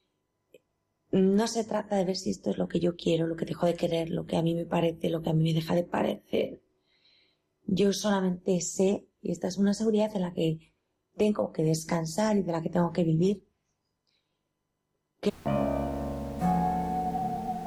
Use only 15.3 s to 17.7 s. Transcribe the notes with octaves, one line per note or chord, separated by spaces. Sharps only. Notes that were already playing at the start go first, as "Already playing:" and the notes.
C#2 A3 A#3 D5 D#5
F3 A4 F#5 G#5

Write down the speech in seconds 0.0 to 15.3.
No se trata de ver si esto es lo que yo quiero, lo que dejo de querer, lo que a mí me parece, lo que a mí me deja de parecer. Yo solamente sé, y esta es una seguridad en la que tengo que descansar y de la que tengo que vivir, que